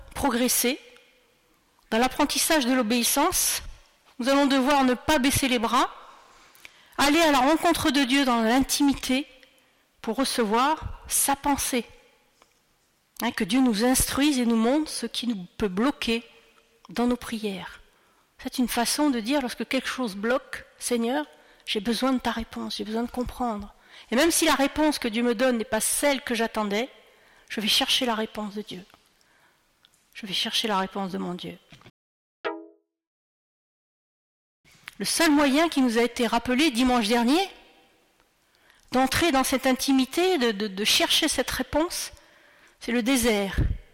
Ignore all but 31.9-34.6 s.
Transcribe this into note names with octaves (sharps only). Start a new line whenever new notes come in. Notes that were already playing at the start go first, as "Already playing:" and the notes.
E4 G#4 A#4 D#5